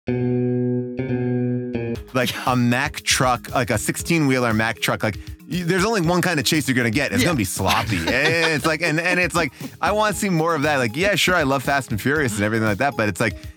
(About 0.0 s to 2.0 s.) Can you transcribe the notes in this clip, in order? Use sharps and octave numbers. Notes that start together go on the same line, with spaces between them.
B2
C3
B2
A#2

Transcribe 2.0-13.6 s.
like a Mack truck, like a 16 wheeler Mack truck. Like there's only one kind of chase you're gonna get. It's gonna be sloppy. And it's like and and it's like I want to see more of that. Like yeah, sure, I love Fast and Furious and everything like that, but it's like.